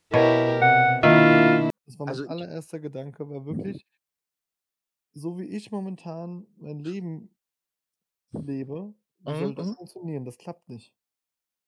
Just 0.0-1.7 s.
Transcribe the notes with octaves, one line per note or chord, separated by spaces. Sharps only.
B2 E4 G4 A#4 C#5
C3 F#5
D#3 A#3 D4 E4 F4 E5